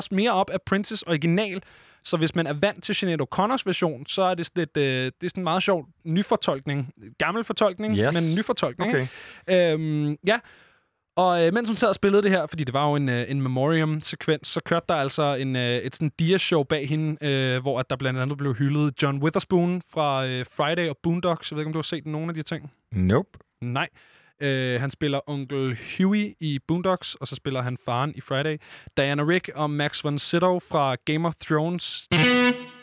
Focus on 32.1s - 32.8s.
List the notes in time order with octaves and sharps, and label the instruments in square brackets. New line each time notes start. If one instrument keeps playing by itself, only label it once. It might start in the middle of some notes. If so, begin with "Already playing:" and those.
[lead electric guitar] F3
D#3
B3